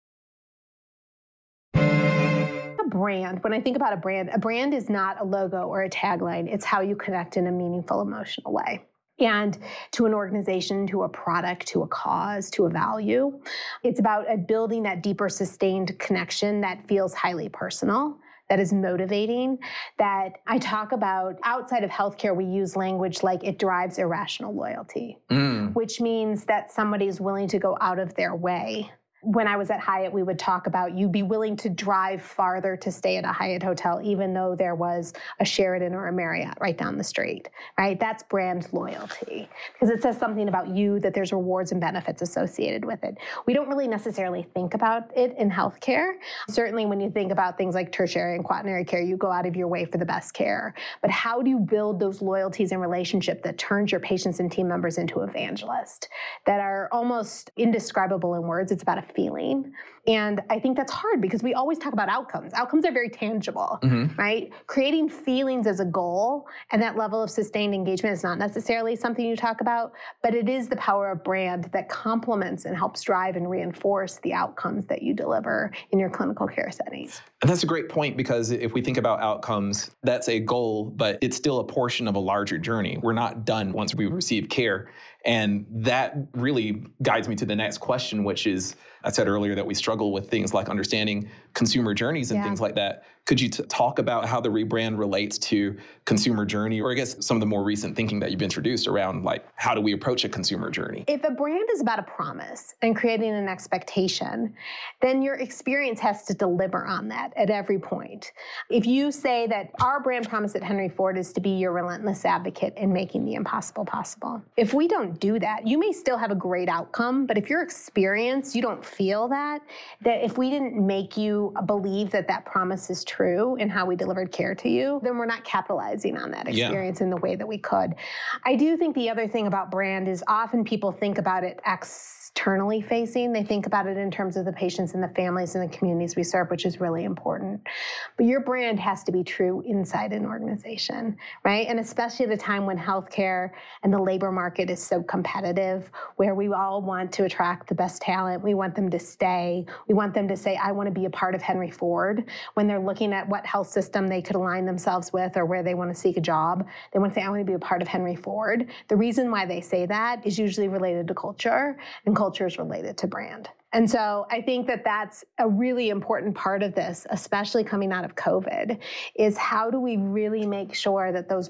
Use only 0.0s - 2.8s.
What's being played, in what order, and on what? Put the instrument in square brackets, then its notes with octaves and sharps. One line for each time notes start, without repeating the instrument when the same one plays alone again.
[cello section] D3 C5 [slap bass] D#3 F3 G#3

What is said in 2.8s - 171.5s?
a brand, when I think about a brand, a brand is not a logo or a tagline. It's how you connect in a meaningful, emotional way. And to an organization, to a product, to a cause, to a value. It's about building that deeper, sustained connection that feels highly personal that is motivating that I talk about outside of healthcare, we use language like it drives irrational loyalty, mm. which means that somebody is willing to go out of their way when I was at Hyatt, we would talk about you'd be willing to drive farther to stay at a Hyatt hotel, even though there was a Sheraton or a Marriott right down the street, right? That's brand loyalty because it says something about you that there's rewards and benefits associated with it. We don't really necessarily think about it in healthcare. Certainly, when you think about things like tertiary and quaternary care, you go out of your way for the best care. But how do you build those loyalties and relationship that turns your patients and team members into evangelists that are almost indescribable in words? It's about a feeling. And I think that's hard because we always talk about outcomes. Outcomes are very tangible, mm-hmm. right? Creating feelings as a goal and that level of sustained engagement is not necessarily something you talk about, but it is the power of brand that complements and helps drive and reinforce the outcomes that you deliver in your clinical care settings. And that's a great point because if we think about outcomes, that's a goal, but it's still a portion of a larger journey. We're not done once we receive care. And that really guides me to the next question, which is I said earlier that we struggle with things like understanding consumer journeys and yeah. things like that. Could you t- talk about how the rebrand relates to consumer journey, or I guess some of the more recent thinking that you've introduced around like how do we approach a consumer journey? If a brand is about a promise and creating an expectation, then your experience has to deliver on that at every point. If you say that our brand promise at Henry Ford is to be your relentless advocate in making the impossible possible, if we don't do that, you may still have a great outcome, but if your experience, you don't feel that, that if we didn't make you believe that that promise is true in how we delivered care to you, then we're not capitalizing on that experience yeah. in the way that we could. I do think the other thing about brand is often people think about it ex externally facing. They think about it in terms of the patients and the families and the communities we serve, which is really important. But your brand has to be true inside an organization, right? And especially at a time when healthcare and the labor market is so competitive, where we all want to attract the best talent. We want them to stay. We want them to say, I want to be a part of Henry Ford. When they're looking at what health system they could align themselves with or where they want to seek a job, they want to say, I want to be a part of Henry Ford. The reason why they say that is usually related to culture and culture is related to brand. And so I think that that's a really important part of this, especially coming out of COVID, is how do we really make sure that those